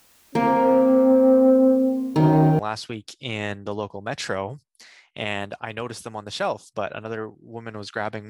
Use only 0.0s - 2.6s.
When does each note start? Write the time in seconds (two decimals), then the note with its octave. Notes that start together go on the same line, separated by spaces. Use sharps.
0.35 A#3 C4
2.16 F#2 D#3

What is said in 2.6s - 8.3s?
last week in the local metro and I noticed them on the shelf. But another woman was grabbing